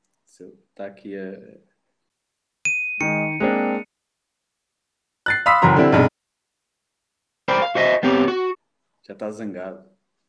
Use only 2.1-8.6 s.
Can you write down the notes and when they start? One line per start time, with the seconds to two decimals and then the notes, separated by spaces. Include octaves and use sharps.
2.65 D#7
3.01 D#3 G#3 C#7
3.40 G#3 A#3 C4 D4
5.26 F#6 A6 C7
5.46 F5 B5 C6 D#6 E6 B6
5.62 F#1 E3 F#3 A#5 C6
5.76 D3 G3 C4 E4
5.92 B1 G2 C3 G#3
7.48 A#4 C5 D5 G5 B5
7.62 F5
7.75 F#4 C5 D#5 E5
8.03 B3 C4 G4 C#5
8.28 F#4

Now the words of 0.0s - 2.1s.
Está aqui a.